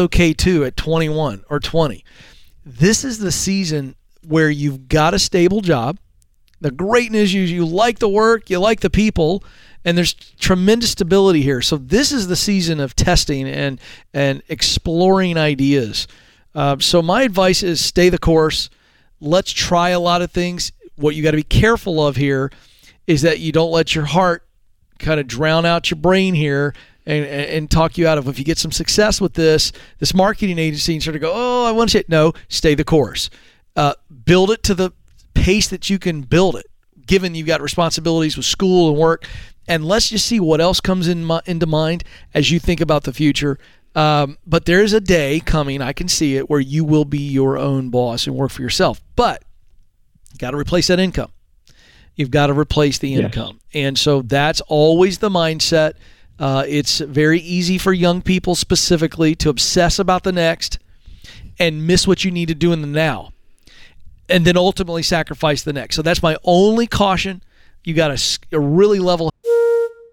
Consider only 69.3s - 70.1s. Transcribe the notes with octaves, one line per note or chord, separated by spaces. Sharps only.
A#4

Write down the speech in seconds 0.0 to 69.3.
okay too at 21 or 20 this is the season where you've got a stable job. The great news is you like the work, you like the people, and there's tremendous stability here. So this is the season of testing and and exploring ideas. Uh, so my advice is stay the course. Let's try a lot of things. What you got to be careful of here is that you don't let your heart kind of drown out your brain here and, and talk you out of if you get some success with this, this marketing agency and sort of go, oh, I want to say, no, stay the course. Uh, build it to the pace that you can build it, given you've got responsibilities with school and work. And let's just see what else comes in my, into mind as you think about the future. Um, but there's a day coming, I can see it, where you will be your own boss and work for yourself. But you got to replace that income. You've got to replace the income. Yes. And so that's always the mindset. Uh, it's very easy for young people specifically to obsess about the next and miss what you need to do in the now, and then ultimately sacrifice the next. So that's my only caution. You got a, a really level